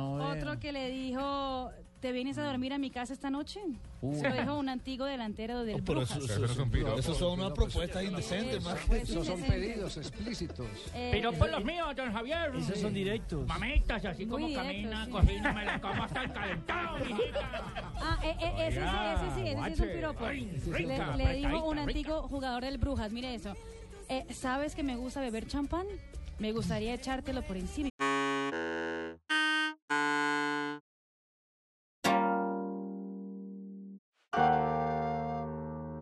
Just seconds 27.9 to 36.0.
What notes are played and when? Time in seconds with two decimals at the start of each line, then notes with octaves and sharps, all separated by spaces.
28.01 C#3
28.52 E2
29.30 D#4
29.90 D3
32.04 G3 A#3 C#4 F4
34.33 D#2 F#4 G4 A4 F5 F#6
34.51 F5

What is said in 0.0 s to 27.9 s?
no veo. otro que le dijo, ¿te vienes a dormir a mi casa esta noche? Uh. Se lo dijo un antiguo delantero del Pero Brujas. eso, Pero eso no es un piropo. eso son unas propuestas indecentes, más que Esos son pedidos explícitos. Eh, Pero por los míos, don Javier. Esos son directos. Mamitas, así Muy como directos, camina, sí. cocina, la cama hasta el calentado, mijita. Ah, eh, eh, ese, sí, ese sí, ese sí es un piropo. Ay, Le, dijo un antiguo jugador del Brujas, mire eso. Eh, ¿Sabes que me gusta beber champán? Me gustaría echártelo por encima